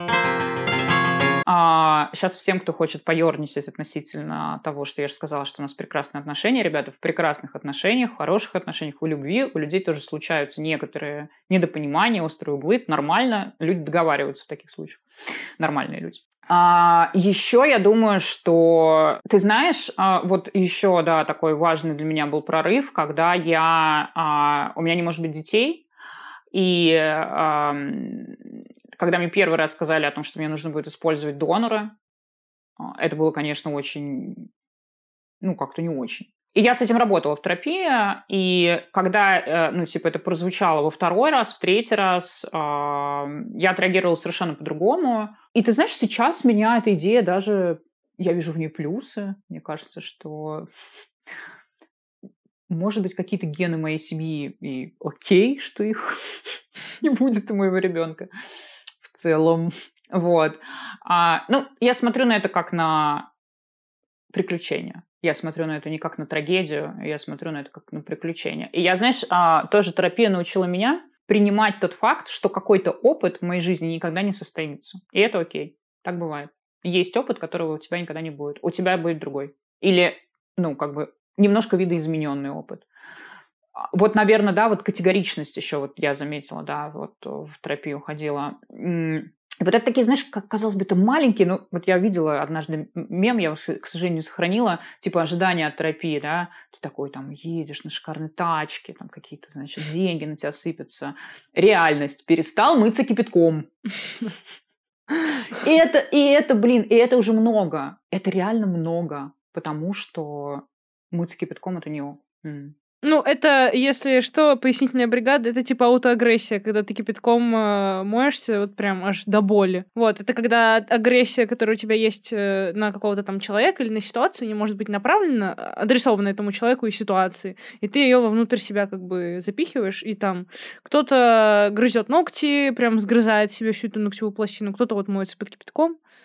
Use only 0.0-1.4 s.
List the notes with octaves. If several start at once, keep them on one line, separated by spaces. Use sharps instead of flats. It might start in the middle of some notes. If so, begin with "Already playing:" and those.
Already playing: F3
A#3 C5 E5
C3
C3
C3
C3 F5
E5
F3 C#5 F5
F3
C#3 C#5 F5